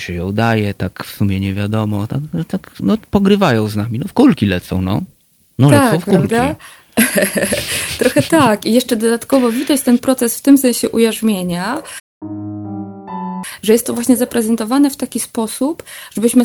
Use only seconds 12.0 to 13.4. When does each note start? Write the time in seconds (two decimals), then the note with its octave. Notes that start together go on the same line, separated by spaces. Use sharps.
12.22 G#2
12.65 G3
13.08 F#3 A5 B5